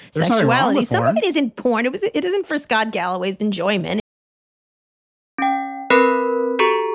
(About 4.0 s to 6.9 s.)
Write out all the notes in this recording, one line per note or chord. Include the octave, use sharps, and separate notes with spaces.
C#4 G5
C4 A#4 B4 B5 F#6 B6
F#4 G4 A4 A#5 C#6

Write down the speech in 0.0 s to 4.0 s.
There's sexuality. Some porn. of it isn't porn. It was it isn't for Scott Galloway's enjoyment.